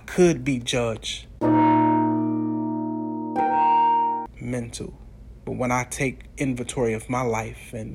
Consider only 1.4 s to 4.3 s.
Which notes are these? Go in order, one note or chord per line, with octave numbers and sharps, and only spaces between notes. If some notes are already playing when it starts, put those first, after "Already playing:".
A#2 D#4 D5 E5
A#4 G5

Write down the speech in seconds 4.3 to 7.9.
mental. But when I take inventory of my life and